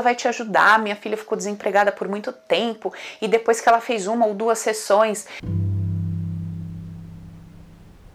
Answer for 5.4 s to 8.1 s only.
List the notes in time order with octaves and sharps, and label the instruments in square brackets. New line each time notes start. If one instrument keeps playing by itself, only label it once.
[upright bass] G2 E3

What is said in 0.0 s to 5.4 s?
vai te ajudar. Minha filha ficou desempregada por muito tempo e depois que ela fez uma ou duas sessões,